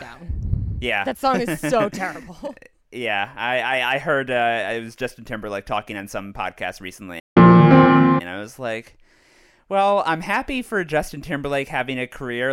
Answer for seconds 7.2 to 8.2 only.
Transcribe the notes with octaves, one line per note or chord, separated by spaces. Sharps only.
A#2 F3
D#3
C4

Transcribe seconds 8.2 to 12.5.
and I was like, "Well, I'm happy for Justin Timberlake having a career.